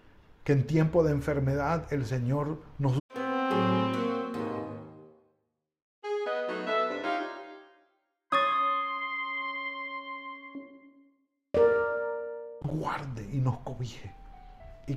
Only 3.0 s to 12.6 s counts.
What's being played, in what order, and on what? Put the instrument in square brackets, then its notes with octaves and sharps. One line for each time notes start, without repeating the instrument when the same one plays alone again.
[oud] B3 [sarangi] C4
[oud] A2 G#4 [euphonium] F#3
[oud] F#3 [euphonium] A#3
[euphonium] D#2 [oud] G#2 B2
[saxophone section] G#4
B3 D#5
F#3 A3 B3 D#4
B3 A4 E5
G2 C3 D4
D#4 F4 G4 C#5 F5
[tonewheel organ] C#4 [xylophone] C#5 C#6 A6 [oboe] C6 [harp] D#6
[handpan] A#4 D5